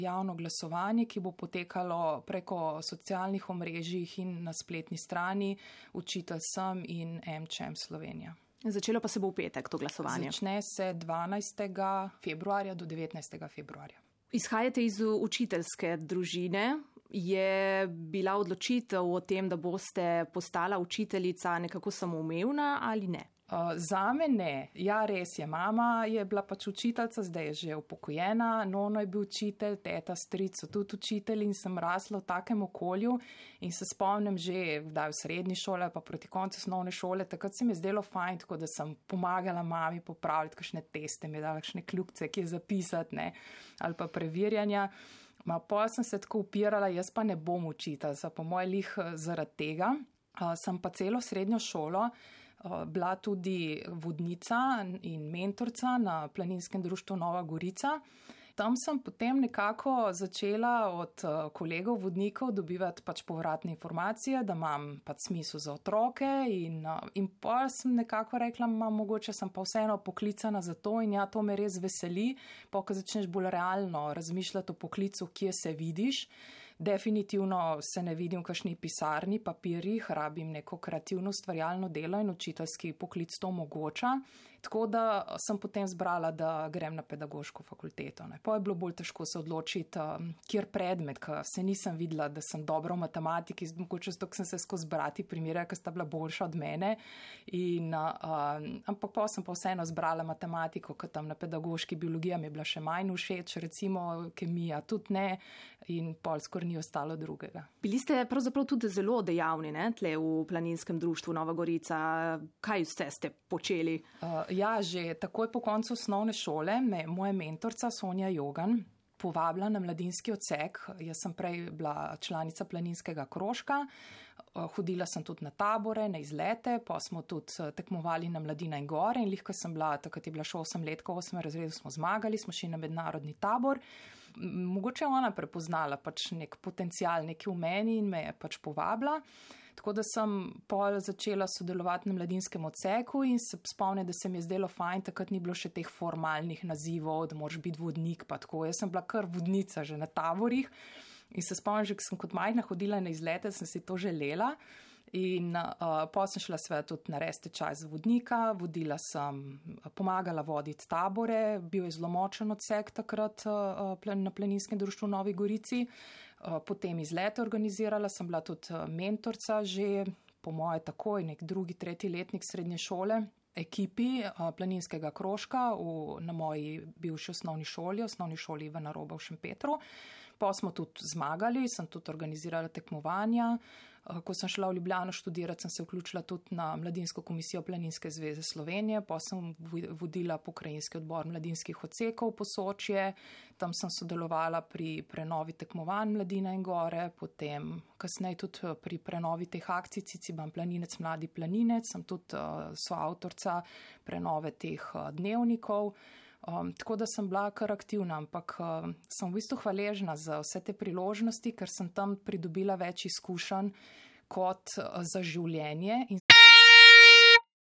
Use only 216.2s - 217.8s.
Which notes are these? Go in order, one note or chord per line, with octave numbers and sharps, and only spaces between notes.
A#4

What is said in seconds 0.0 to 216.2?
javno glasovanje, ki bo potekalo preko socialnih omrežjih in na spletni strani Učitelj sem in MČM Slovenija. Začelo pa se bo v petek to glasovanje. Začne se 12. februarja do 19. februarja. Izhajate iz učiteljske družine. Je bila odločitev o tem, da boste postala učiteljica nekako samoumevna ali ne? Uh, za me ne. Ja, res je. Mama je bila pač učiteljica, zdaj je že upokojena, nono je bil učitelj, teta, stric so tudi učitelji in sem rasla v takem okolju in se spomnim že v srednji šole, pa proti koncu osnovne šole, takrat se mi je zdelo fajn, tako da sem pomagala mami popraviti kakšne teste, mi dala kakšne kljubce, ki je zapisati, ne, ali pa preverjanja. Ma pa sem se tako upirala, jaz pa ne bom učiteljica, po mojem lih zaradi tega. Uh, sem pa celo srednjo šolo Eh, bila tudi vodnica in mentorca na planinskem društvu Nova Gorica. Tam sem potem nekako začela od uh, kolegov, vodnikov dobivati pač povratne informacije, da imam pač smisel za otroke in, uh, in pa sem nekako rekla, ma mogoče sem pa vseeno poklicana za to in ja, to me res veseli, pa ko začneš bolj realno razmišljati o poklicu, kje se vidiš. Definitivno se ne vidim v kakšni pisarni, papirjih, rabim neko kreativno stvarjalno delo in učiteljski poklic to omogoča. Tako da sem potem zbrala, da grem na pedagoško fakulteto. Ne. Pa je bilo bolj težko se odločiti, um, kjer predmet, ker se nisem videla, da sem dobra v matematiki, mogoče zato, ker sem se skozi brati primere, ker sta bila boljša od mene. In, uh, ampak pa sem pa vseeno zbrala matematiko, ker tam na pedagoški biologija mi je bila še manj všeč, recimo kemija tudi ne in pol skoraj ni ostalo drugega. Bili ste pravzaprav tudi zelo dejavni ne, tle v planinskem društvu Nova Gorica. Kaj vse ste počeli? Uh, ja, že takoj po koncu osnovne šole me moja mentorica Sonja Jogan povabila na mladinski odsek. Jaz sem prej bila članica planinskega krožka, hodila sem tudi na tabore, na izlete, pa smo tudi tekmovali na Mladina in Gore in lihko sem bila, takrat je bila še 8 let, ko v 8 razredu smo zmagali, smo šli na mednarodni tabor mogoče ona prepoznala pač nek potencial neki v meni in me je pač povabila. Tako da sem pol začela sodelovati na mladinskem odseku in se spomnim, da se mi je zdelo fajn, takrat ni bilo še teh formalnih nazivov, da moraš biti vodnik, pa tako. Jaz sem bila kar vodnica že na taborih in se spomnim, že, ker sem kot majhna hodila na izlete, sem si to želela. In uh, pa sem šla svet tudi na reste čaj za vodnika, vodila sem, pomagala voditi tabore, bil je zelo močen odsek takrat uh, na planinskem društvu v Novi Gorici. Uh, potem izlete organizirala, sem bila tudi mentorca že, po moje takoj, nek drugi, tretji letnik srednje šole ekipi planinskega krožka v, na moji bivši osnovni šoli, osnovni šoli v Naroba v Šempetru. Pa smo tudi zmagali, sem tudi organizirala tekmovanja. Ko sem šla v Ljubljano študirati, sem se vključila tudi na Mladinsko komisijo Planinske zveze Slovenije, pa sem vodila pokrajinski odbor mladinskih odsekov po Sočje, tam sem sodelovala pri prenovi tekmovanj Mladina in Gore, potem kasneje tudi pri prenovi teh akcij Ciciban Planinec, Mladi Planinec, sem tudi soavtorca prenove teh dnevnikov. Um, tako da sem bila kar aktivna, ampak uh, sem v bistvu hvaležna za vse te priložnosti, ker sem tam pridobila več izkušenj kot uh, za življenje in